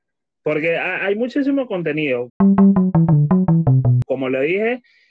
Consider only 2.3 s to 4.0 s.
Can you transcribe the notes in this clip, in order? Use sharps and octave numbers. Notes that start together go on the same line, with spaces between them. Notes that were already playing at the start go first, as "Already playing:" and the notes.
G3
G3
F#3
E3
E3
D3
F#3
E3
C3
B2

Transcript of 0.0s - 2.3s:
Porque hay muchísimo contenido.